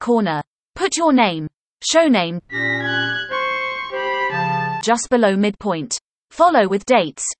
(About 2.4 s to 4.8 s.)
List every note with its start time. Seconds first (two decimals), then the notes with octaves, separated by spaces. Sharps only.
2.51 A#2 C#4 G4 A#6 B6
2.82 F#6 G#6
3.31 C5 C6 C#6
3.92 G4 C5 B5
4.32 C#3 F3 A5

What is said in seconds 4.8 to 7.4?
just below midpoint. Follow with dates,